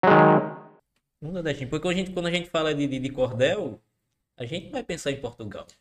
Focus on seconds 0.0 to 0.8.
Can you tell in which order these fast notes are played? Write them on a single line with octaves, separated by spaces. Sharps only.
F#3 G#3 D#3